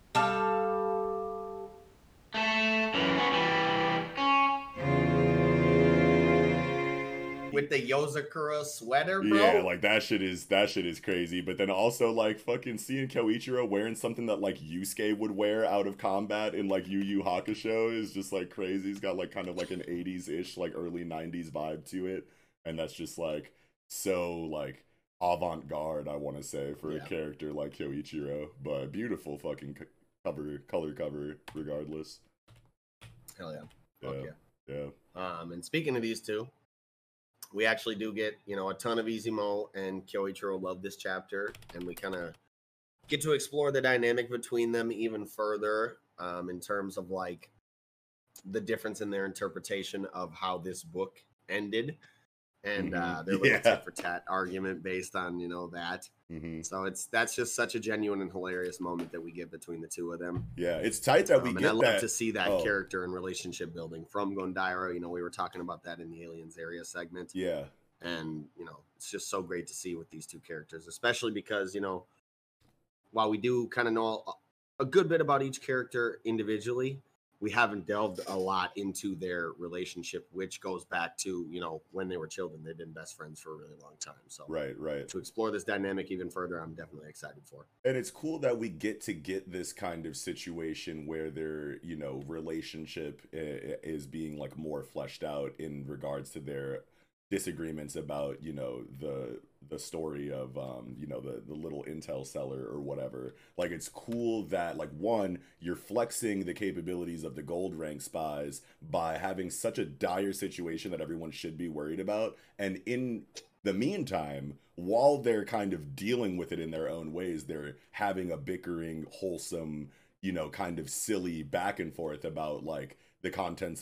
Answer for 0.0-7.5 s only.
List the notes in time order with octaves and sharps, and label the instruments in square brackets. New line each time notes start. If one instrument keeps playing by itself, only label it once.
[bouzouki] G3 A4 F5
[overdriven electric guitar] A3 A4
F#2 E3
B3 C#4
E3 G3
C#4
[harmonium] E2 [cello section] C#3 F4 C5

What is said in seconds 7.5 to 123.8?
With the yozakura sweater bro? Yeah like that shit is that shit is crazy. But then also like fucking seeing Kyoichiro wearing something that like Yusuke would wear out of combat in like Yu Yu Hakusho is just like crazy. He's got like kind of like an 80s ish like early 90s 90s vibe to it. And that's just like so like avant-garde i want to say for yeah. a character like Kyoichiro but beautiful fucking cover color cover regardless. Hell yeah. Yeah. Yeah, yeah. um and speaking of these two we actually do get you know a ton of Izumo and Kyoichiro love this chapter. And we kind of get to explore the dynamic between them even further um, in terms of like the difference in their interpretation of how this book ended and mm-hmm. uh, their little yeah. tit for tat argument based on you know that. Mm-hmm. So it's that's just such a genuine and hilarious moment that we get between the two of them. Yeah, it's tight that we um, get. I love that. to see that oh. character and relationship building from Gondaira. You know, we were talking about that in the aliens area segment. Yeah, and you know, it's just so great to see with these two characters, especially because you know, while we do kind of know a good bit about each character individually we haven't delved a lot into their relationship, which goes back to you know when they were children. They've been best friends for a really long time. So right, right. To explore this dynamic even further, I'm definitely excited for. And it's cool that we get to get this kind of situation where their you know relationship eh, eh, is being like more fleshed out in regards to their disagreements about you know the the story of um you know the the little intel seller or whatever. Like it's cool that like one you're flexing the capabilities of the gold rank spies by having such a dire situation that everyone should be worried about. And in the meantime while they're kind of dealing with it in their own ways they're having a bickering wholesome you know kind of silly back and forth about like the contents